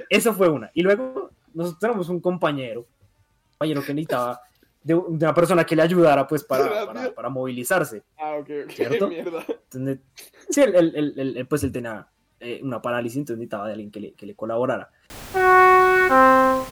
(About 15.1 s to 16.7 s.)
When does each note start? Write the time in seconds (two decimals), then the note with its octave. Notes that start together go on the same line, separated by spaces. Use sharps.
15.35 F#4
16.08 C4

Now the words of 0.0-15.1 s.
Esa fue una. Y luego nosotros tenemos un compañero, compañero que necesitaba de, una persona que le ayudara pues para, para, para movilizarse. Ah, ok, ok. ¿Cierto? Mierda. Entonces, sí, él, pues él tenía eh, una parálisis, entonces necesitaba de alguien que le, que le colaborara.